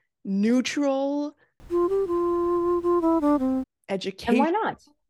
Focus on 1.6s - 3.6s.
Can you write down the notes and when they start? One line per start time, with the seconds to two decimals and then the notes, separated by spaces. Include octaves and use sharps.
1.71 F4
1.89 G4
2.07 F4
2.83 F4
3.02 E4
3.21 D4
3.39 C4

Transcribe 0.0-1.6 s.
neutral